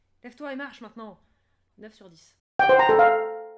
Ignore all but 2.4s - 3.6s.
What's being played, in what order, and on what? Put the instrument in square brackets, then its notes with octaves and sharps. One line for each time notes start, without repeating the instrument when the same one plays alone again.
[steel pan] G5
C5
A#5
A4
F5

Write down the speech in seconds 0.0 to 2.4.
Lève-toi et marche maintenant 9 sur 10.